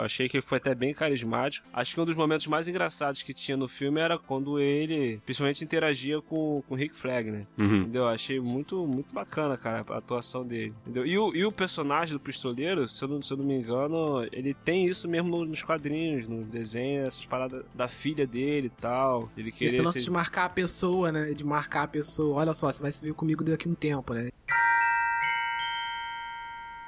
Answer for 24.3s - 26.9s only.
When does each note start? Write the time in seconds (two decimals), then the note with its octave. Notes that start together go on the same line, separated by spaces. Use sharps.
24.48 A#5 F6 G6 A#6 B6 D7
24.81 E7
25.21 C7 C#7 F#7
25.59 G7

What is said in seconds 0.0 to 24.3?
Achei que ele foi até bem carismático. Acho que um dos momentos mais engraçados que tinha no filme era quando ele, principalmente, interagia com, com o Rick Flag, né? Uhum. Entendeu? Achei muito, muito bacana, cara, a atuação dele. Entendeu? E o, e o personagem do pistoleiro, se eu, não, se eu não me engano, ele tem isso mesmo no- nos quadrinhos, no desenho, essas paradas da filha dele e tal. Ele querer Esse lance ser- de marcar a pessoa, né? De marcar a pessoa. Olha só, você vai se ver comigo daqui a um tempo, né?